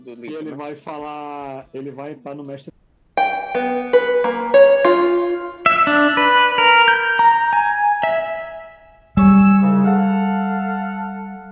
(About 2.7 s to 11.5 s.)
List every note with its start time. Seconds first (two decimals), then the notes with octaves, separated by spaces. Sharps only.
3.17 G5
3.55 B3
3.93 B4
4.24 A#3
4.54 C#5
4.85 F4
5.66 E5
5.87 D4
6.17 B4
6.58 A#4
6.88 G6
7.19 A#5
7.53 G#5
8.03 E5
9.17 G3 G#5 C#6 E6
9.61 C2 G#2 C#3
9.85 A4 F5 F#5